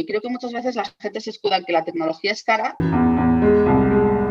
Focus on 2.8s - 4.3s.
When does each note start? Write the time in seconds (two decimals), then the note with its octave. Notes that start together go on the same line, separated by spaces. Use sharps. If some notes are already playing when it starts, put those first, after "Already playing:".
Already playing: F#2 E3
2.92 E2
3.17 E2
3.42 G#3
3.66 C2
3.91 G#3